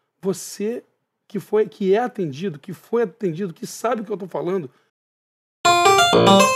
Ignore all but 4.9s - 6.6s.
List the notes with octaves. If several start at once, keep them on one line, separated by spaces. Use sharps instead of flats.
F4
G4
F5
A#1
G3
C5